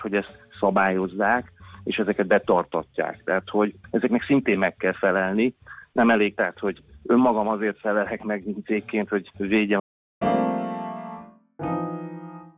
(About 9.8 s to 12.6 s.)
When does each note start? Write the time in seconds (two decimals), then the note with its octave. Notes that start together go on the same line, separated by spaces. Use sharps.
10.21 F3 G3 A3 A#3 C4 D4
11.59 E3 F3 D#4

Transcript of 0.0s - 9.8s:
hogy ezt szabályozzák, és ezeket betartatják. Tehát, hogy ezeknek szintén meg kell felelni. Nem elég, tehát, hogy önmagam azért felelek meg cégként, hogy védjem